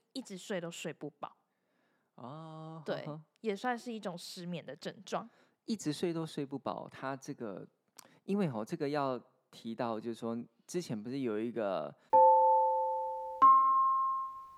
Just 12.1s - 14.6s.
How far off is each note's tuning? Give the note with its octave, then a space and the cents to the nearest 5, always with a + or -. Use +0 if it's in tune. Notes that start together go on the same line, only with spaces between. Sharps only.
C5 +0 A5 +0
C6 +30 E6 +0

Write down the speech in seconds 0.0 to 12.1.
一直睡都睡不饱，哦，对呵呵也算是一种失眠的症状。一直睡都睡不饱，他这个，因为哦，这个要提到，就是说之前不是有一个